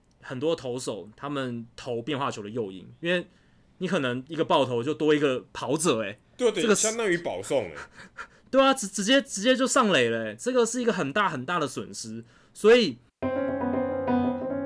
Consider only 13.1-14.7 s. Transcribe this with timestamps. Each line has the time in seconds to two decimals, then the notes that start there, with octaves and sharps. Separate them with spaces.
13.23 C4
13.36 C#4
13.49 C4
13.61 B3
13.73 C4
13.91 C#4
14.07 B3
14.24 C4
14.42 C4
14.50 C#4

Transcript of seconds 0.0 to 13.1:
很多投手他们投变化球的诱因，因为你可能一个爆头就多一个跑者，诶，对对，这个相当于保送，诶，对啊，直直接直接就上垒了，这个是一个很大很大的损失，所以。